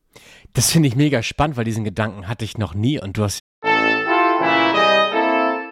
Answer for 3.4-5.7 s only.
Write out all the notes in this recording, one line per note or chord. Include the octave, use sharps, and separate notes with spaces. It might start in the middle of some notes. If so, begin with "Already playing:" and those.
A1 A4
E4 F4 G4 A4
A#2 C#3 E3 A3 E4
C2 G3 G#4 D#5
A#3 C4 E4 A4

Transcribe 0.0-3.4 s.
Das finde ich mega spannend, weil diesen Gedanken hatte ich noch nie und du hast